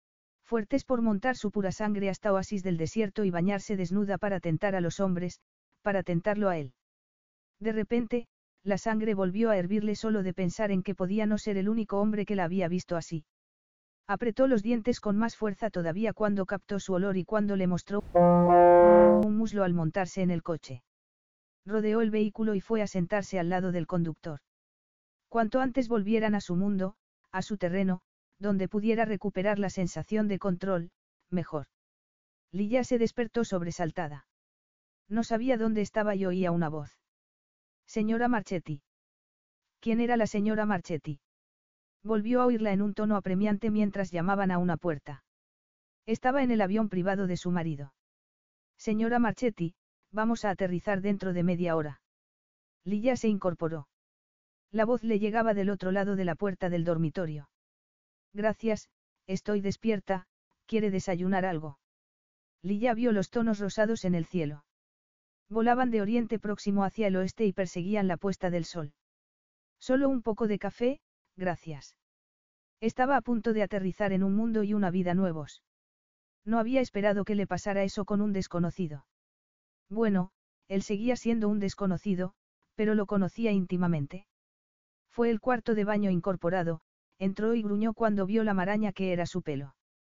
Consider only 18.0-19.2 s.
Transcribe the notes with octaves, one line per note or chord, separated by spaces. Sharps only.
F3
F3
G#3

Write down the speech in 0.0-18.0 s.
fuertes por montar su pura sangre hasta oasis del desierto y bañarse desnuda para tentar a los hombres, para tentarlo a él. De repente, la sangre volvió a hervirle solo de pensar en que podía no ser el único hombre que la había visto así. Apretó los dientes con más fuerza todavía cuando captó su olor y cuando le mostró